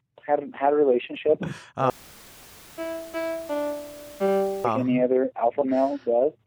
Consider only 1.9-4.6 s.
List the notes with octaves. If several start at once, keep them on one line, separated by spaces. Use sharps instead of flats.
E4
E4
D4
G3